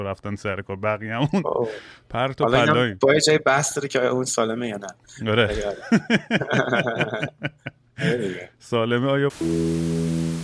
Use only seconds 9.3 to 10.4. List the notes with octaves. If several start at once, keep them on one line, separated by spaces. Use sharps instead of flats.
E2 E4 G#4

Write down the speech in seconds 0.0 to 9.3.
و رفتن سر کار. بقیه همون پرت و پلای. با جای بحث داره که اون سالمه یا نه. آره. سالمه آیا